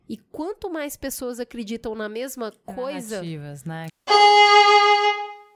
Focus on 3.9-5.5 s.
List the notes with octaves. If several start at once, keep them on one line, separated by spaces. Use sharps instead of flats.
G#4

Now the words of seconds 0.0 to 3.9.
E quanto mais pessoas acreditam na mesma coisa, Narrativas, né?